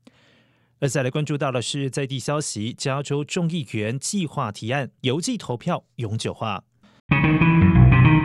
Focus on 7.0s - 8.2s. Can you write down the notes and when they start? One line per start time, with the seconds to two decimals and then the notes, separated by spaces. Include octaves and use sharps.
7.11 C#3
7.24 D#3
7.41 E3
7.61 F#2
7.75 B1
7.92 C3
8.04 D#3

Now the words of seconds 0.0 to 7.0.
而再来关注到的是在地消息，加州众议员计划提案邮寄投票永久化。